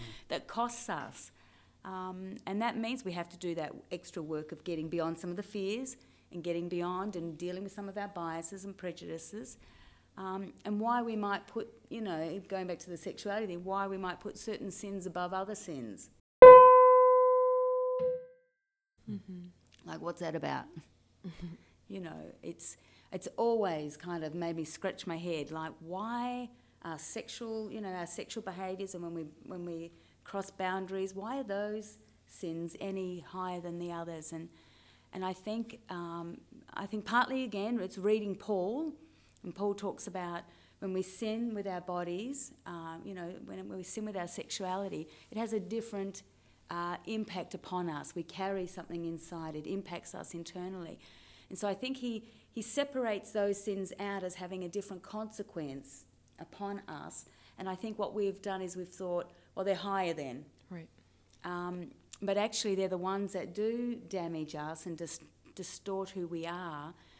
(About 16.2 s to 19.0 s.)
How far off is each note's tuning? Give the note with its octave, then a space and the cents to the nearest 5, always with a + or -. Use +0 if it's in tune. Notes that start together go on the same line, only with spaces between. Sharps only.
B4 +40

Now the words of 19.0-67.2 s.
Mm-hmm. Like, what's that about? you know, it's it's always kind of made me scratch my head. Like, why our sexual, you know, our sexual behaviours, and when we when we cross boundaries, why are those sins any higher than the others? And and I think um, I think partly again it's reading Paul, and Paul talks about when we sin with our bodies, um, you know, when, when, we sin with our sexuality, it has a different uh, impact upon us. We carry something inside, it impacts us internally. And so I think he, he separates those sins out as having a different consequence upon us. And I think what we've done is we've thought, well, they're higher then. Right. Um, but actually, they're the ones that do damage us and dis- distort who we are